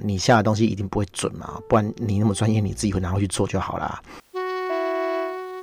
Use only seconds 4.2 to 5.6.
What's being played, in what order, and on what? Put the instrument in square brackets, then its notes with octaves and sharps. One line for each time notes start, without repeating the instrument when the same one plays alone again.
[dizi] F#4
[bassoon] E4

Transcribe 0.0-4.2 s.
你下的东西一定不会准嘛，不然你那么专业，你自己会拿回去做就好啦，